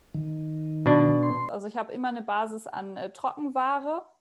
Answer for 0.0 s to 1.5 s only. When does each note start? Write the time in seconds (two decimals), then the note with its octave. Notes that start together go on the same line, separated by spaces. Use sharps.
0.14 D#3
0.86 B2 D4
1.23 C6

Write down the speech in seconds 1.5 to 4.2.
Also ich habe immer eine Basis an äh, Trockenware.